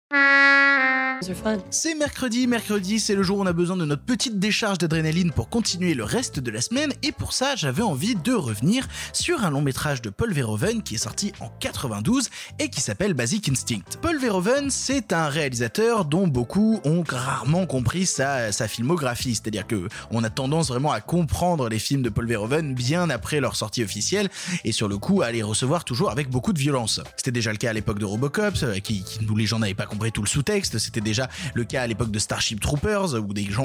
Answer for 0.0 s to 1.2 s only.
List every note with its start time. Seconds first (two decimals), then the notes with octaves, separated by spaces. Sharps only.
0.14 C#4
0.78 C4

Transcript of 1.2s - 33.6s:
C'est mercredi, mercredi c'est le jour où on a besoin de notre petite décharge d'adrénaline pour continuer le reste de la semaine et pour ça j'avais envie de revenir sur un long métrage de Paul Verhoeven qui est sorti en 92 et qui s'appelle Basic Instinct. Paul Verhoeven c'est un réalisateur dont beaucoup ont rarement compris sa, filmographie, c'est-à-dire que on a tendance vraiment à comprendre les films de Paul Verhoeven bien après leur sortie officielle et sur le coup à les recevoir toujours avec beaucoup de violence. C'était déjà le cas à l'époque de Robocop, euh, qui, où les gens n'avaient pas compris tout le sous-texte, déjà le cas à l'époque de Starship Troopers, où des gens